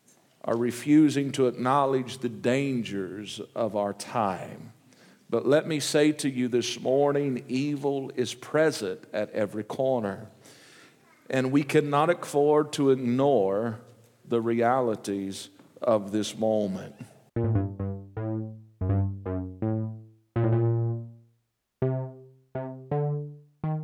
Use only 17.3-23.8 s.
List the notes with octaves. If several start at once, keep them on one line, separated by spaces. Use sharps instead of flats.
A#2
A2
G2
G2
A2
F#2
G2
F#2
A2
A#2
A2
A#2
C3
C3
D3
D#3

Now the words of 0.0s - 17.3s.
are refusing to acknowledge the dangers of our time. But let me say to you this morning evil is present at every corner. And we cannot afford to ignore the realities of this moment.